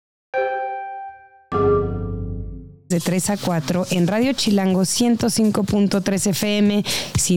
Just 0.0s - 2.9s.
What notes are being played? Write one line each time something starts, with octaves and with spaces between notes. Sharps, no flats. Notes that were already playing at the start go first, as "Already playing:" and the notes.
G4 C5 G5
G1 F2 G#4 F#5 D6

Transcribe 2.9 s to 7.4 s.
de 3 a 4 en Radio Chilango 105.3 FM. Si